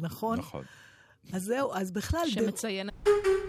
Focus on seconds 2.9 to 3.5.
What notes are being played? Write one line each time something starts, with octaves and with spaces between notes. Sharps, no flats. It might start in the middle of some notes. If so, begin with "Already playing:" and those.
G#4
G4